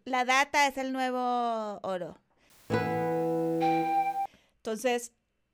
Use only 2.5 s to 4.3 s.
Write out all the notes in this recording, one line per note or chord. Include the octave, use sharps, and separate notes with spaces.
E3 B3 B4
G5